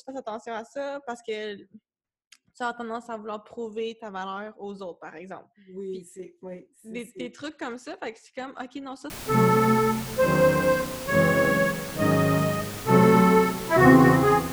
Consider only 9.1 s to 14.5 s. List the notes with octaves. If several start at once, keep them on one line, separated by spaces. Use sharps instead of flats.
C3 F#3 A3 A4
E2 D#3 F#3 C#4 C5
F#2 C#3 E3 G#3 C4 C#5
G#2 D#3 F#3 C#4 D#5
C3 F#3 A3 C4 A4
E4
E2 C#3 E3 C4 F#4
F#4
G#4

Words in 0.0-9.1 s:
fasses attention à ça parce que tu as tendance à vouloir prouver ta valeur aux autres, par exemple. Oui, c'est. Oui, des, trucs comme ça. Fait que c'est comme, OK, non, ça,